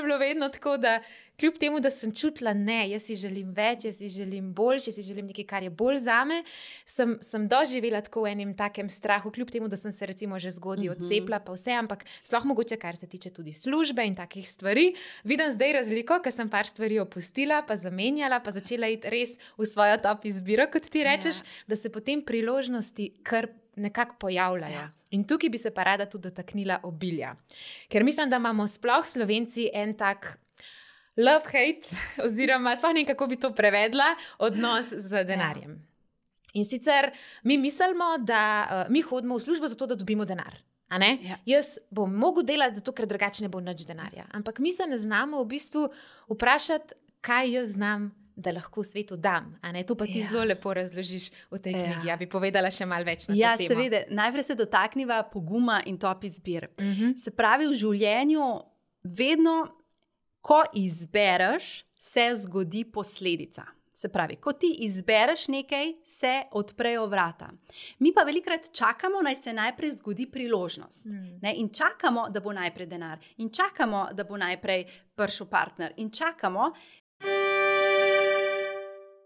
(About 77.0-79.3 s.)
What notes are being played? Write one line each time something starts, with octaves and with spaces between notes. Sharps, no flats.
G4 D5